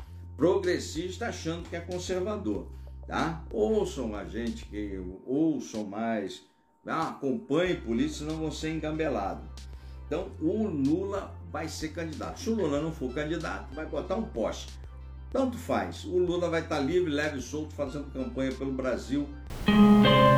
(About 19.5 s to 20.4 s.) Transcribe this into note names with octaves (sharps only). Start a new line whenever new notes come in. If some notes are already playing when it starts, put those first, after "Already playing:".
C2 G#3
C3 C5 D5 C6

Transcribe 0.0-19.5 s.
Progressista achando que é conservador, tá? Ouçam a gente, que ouçam mais, tá? acompanhem polícia, senão vão ser engambelados. Então, o Lula vai ser candidato. Se o Lula não for candidato, vai botar um poste. Tanto faz. O Lula vai estar livre, leve e solto, fazendo campanha pelo Brasil.